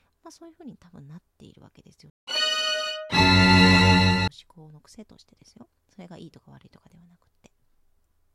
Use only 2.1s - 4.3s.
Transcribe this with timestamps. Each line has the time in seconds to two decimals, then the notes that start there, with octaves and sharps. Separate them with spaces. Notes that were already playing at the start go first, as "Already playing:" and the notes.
2.30 D#5 F#6
3.13 G1 F#2 A5 F6 B6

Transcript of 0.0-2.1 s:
まあ、そういうふうに多分なっているわけですよ。